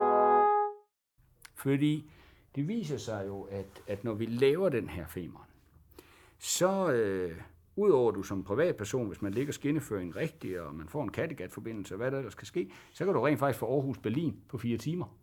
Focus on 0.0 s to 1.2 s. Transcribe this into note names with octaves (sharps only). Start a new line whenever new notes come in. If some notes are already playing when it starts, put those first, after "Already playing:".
Already playing: B2 G#3 G#4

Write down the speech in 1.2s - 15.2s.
Fordi det viser sig jo, at, at når vi laver den her femeren, så øh, udover du som privatperson, hvis man ligger skinneføringen rigtigt, og man får en Kattegat-forbindelse, og hvad der ellers skal ske, så kan du rent faktisk få Aarhus-Berlin på fire timer.